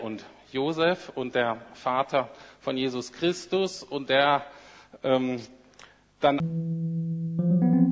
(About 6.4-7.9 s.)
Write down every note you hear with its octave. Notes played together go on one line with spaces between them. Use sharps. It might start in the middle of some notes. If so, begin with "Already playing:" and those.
Already playing: E3
F3
F#3
B3
C4